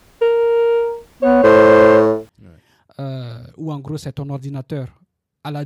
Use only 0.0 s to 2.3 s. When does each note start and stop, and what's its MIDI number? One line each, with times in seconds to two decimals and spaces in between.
0.22 0.99 70
1.23 1.39 59
1.23 2.13 73
1.44 2.17 45
1.44 2.01 72